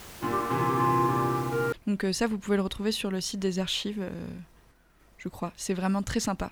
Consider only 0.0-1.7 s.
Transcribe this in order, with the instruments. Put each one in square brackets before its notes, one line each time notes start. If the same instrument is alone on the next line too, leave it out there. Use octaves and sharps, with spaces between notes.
[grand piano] A#2 D3 [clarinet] F4
[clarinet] G4
F4
[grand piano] C3 E3 [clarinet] G4
[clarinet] F4
G4
[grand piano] C3 E3 [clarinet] F4
[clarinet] F4
[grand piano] A#2 D3 [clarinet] G4
[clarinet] A#4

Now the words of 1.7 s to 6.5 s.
Donc ça, vous pouvez le retrouver sur le site des archives, je crois. C'est vraiment très sympa.